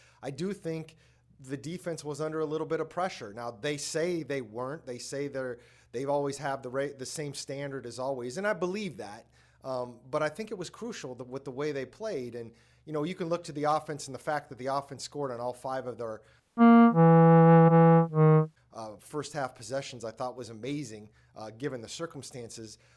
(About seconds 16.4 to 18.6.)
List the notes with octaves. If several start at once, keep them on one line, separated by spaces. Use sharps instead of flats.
A#3
E3
E3
D#3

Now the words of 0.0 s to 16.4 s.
I do think the defense was under a little bit of pressure. Now they say they weren't. They say they're they've always have the the same standard as always, and I believe that. Um, but I think it was crucial that, with the way they played, and you know you can look to the offense and the fact that the offense scored on all five of their